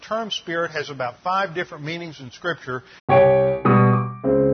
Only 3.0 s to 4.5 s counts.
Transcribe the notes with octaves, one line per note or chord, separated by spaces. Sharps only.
C2 G4 C#5 G5 D7
B2 G3 D#6
D6
C#2 C4